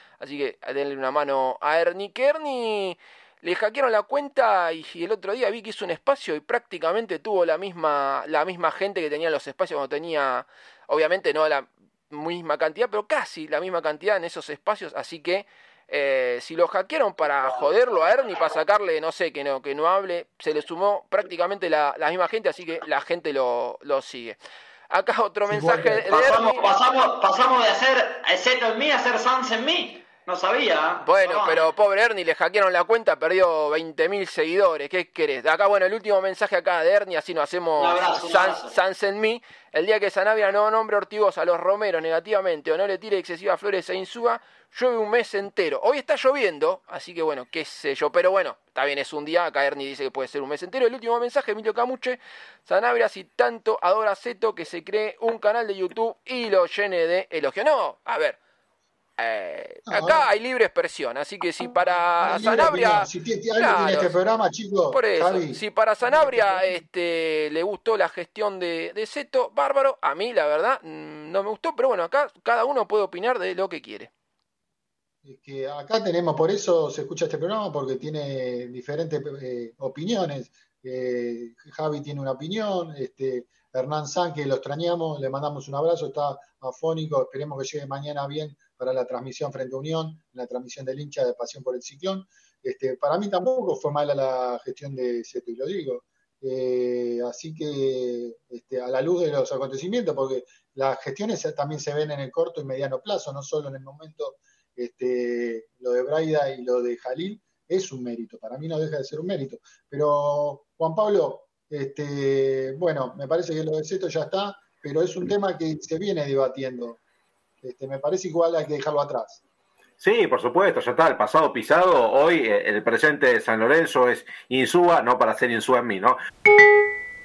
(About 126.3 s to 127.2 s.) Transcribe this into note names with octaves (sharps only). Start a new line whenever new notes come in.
G#4 C#7
B6